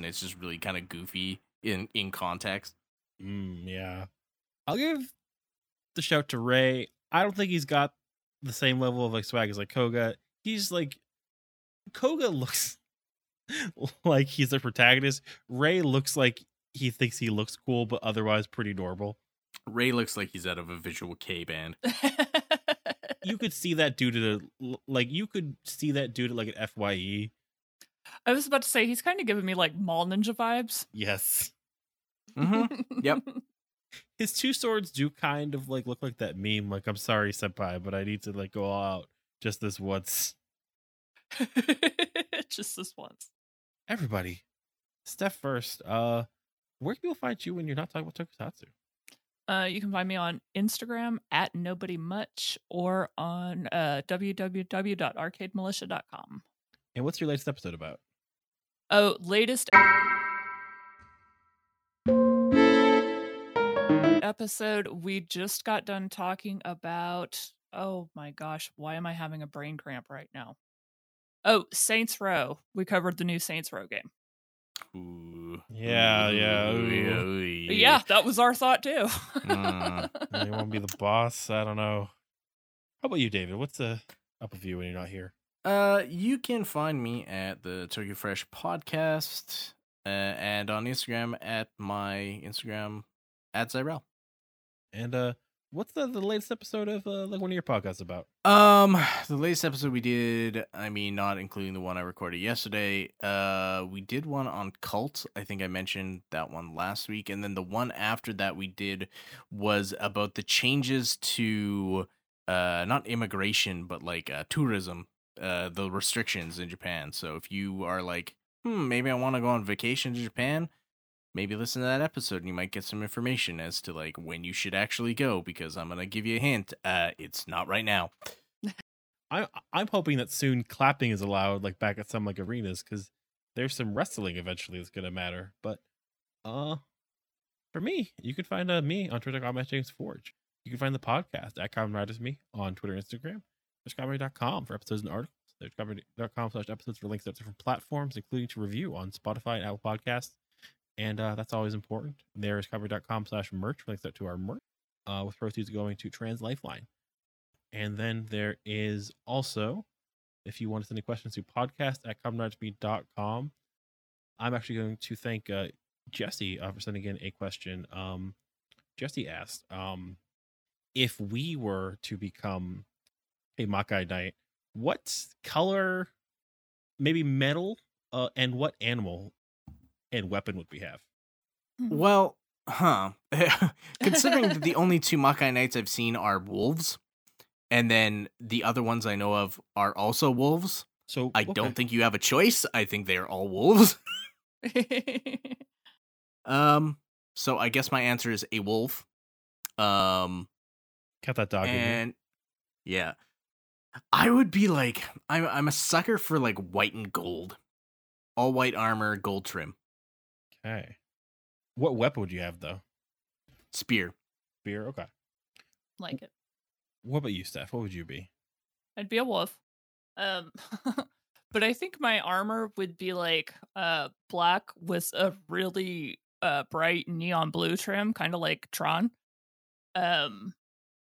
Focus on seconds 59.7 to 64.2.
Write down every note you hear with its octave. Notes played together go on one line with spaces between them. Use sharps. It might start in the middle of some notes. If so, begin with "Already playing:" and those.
B5 E6 G6 A#6 C7 C#7
A#3 C5
C#4 E4 A4
A#4
C#5
D#3
E4